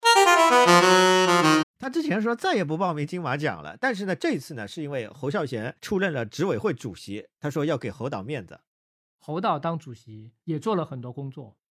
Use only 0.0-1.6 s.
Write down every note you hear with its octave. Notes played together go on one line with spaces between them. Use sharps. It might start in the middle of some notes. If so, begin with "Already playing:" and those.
A#4
G4
F4
E4
B3
F3
F#3
F3
D#3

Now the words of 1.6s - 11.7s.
他之前说再也不报名金马奖了，但是呢，这次呢，是因为侯孝贤出任了执委会主席，他说要给侯导面子。侯导当主席也做了很多工作。